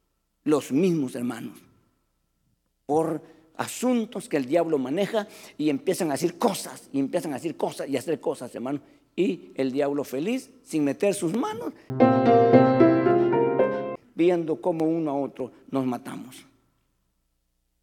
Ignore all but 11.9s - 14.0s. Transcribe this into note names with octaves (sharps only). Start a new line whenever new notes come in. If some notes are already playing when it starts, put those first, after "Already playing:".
Already playing: C3
A#2 C4
A#2 A#3
C3 C4
C3 E4
G#3 F4
C#3 A#4
G#3 C5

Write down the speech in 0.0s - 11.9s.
los mismos hermanos, por asuntos que el diablo maneja y empiezan a decir cosas, y empiezan a decir cosas y a hacer cosas, hermano. Y el diablo feliz, sin meter sus manos,